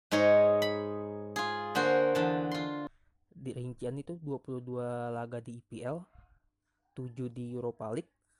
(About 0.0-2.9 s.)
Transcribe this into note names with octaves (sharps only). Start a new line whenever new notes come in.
G#2 G#3 D#4 C#5 A#5
B5
F4 G#4
D3 A#3 F#4 C5
E2 D3 A5
F4 C6